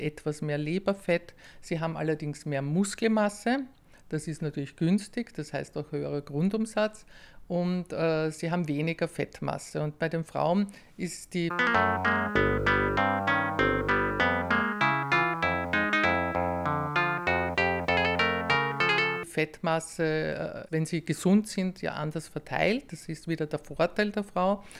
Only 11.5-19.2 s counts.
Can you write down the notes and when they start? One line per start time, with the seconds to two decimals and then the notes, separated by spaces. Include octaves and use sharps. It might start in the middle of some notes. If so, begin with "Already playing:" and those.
Already playing: F3
11.59 B3
11.67 A#3
11.75 F#2 A3
12.05 G#3 A#3
12.35 G1 B3
12.66 G3 B3
12.97 G2 C4
13.27 D#3 C#4
13.59 G1 C4
13.89 G3 B3
14.20 F2 B3
14.51 G#3 A#3
14.81 C#3 E4
15.12 E3 F4
15.43 F2 E4
15.73 G#3 D#4
15.93 D#4
16.04 F2 E4
16.35 F2
16.66 D3
16.96 F3 F4
17.27 F2 F#4
17.58 F2 G4
17.88 F2 A4
17.97 G#4
18.05 A4
18.19 A3 A#4
18.50 C#3 A#4
18.80 F3 A4
18.89 G#4
18.98 A4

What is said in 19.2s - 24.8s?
Fettmasse, äh, wenn sie gesund sind, ja anders verteilt. Das ist wieder der Vorteil der Frau.